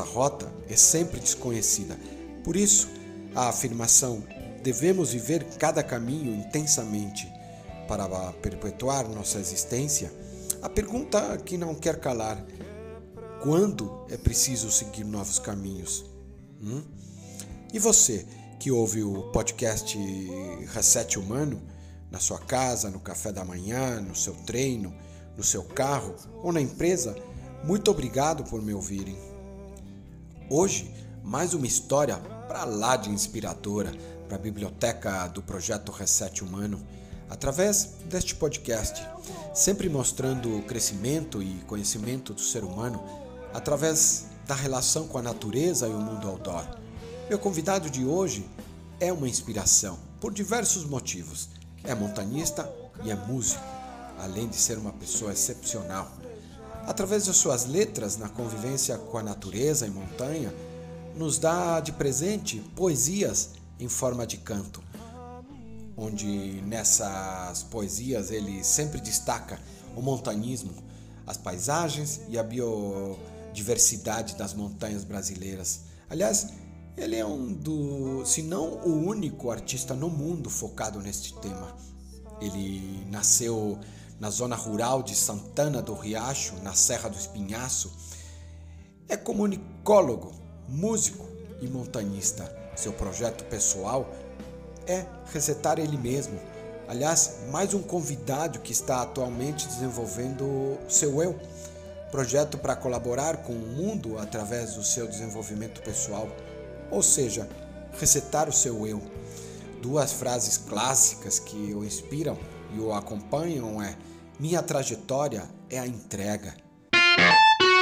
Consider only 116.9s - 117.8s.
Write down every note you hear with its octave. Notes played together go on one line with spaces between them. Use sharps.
F4
F2
A5
F#4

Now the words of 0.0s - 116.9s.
rota é sempre desconhecida. Por isso, a afirmação devemos viver cada caminho intensamente para perpetuar nossa existência. A pergunta que não quer calar quando é preciso seguir novos caminhos. Hum? E você que ouve o podcast Reset Humano na sua casa, no café da manhã, no seu treino, no seu carro ou na empresa, muito obrigado por me ouvirem. Hoje, mais uma história para lá de inspiradora para a biblioteca do projeto Reset Humano, através deste podcast, sempre mostrando o crescimento e conhecimento do ser humano através da relação com a natureza e o mundo outdoor. Meu convidado de hoje é uma inspiração por diversos motivos. É montanhista e é músico, além de ser uma pessoa excepcional. Através de suas letras na convivência com a natureza e montanha, nos dá de presente poesias em forma de canto, onde nessas poesias ele sempre destaca o montanismo, as paisagens e a bio diversidade das montanhas brasileiras. Aliás, ele é um do, se não o único artista no mundo focado neste tema. Ele nasceu na zona rural de Santana do Riacho, na Serra do Espinhaço. É comunicólogo, músico e montanhista. Seu projeto pessoal é resetar ele mesmo. Aliás, mais um convidado que está atualmente desenvolvendo seu eu projeto para colaborar com o mundo através do seu desenvolvimento pessoal, ou seja, resetar o seu eu. Duas frases clássicas que o inspiram e o acompanham é: Minha trajetória é a entrega.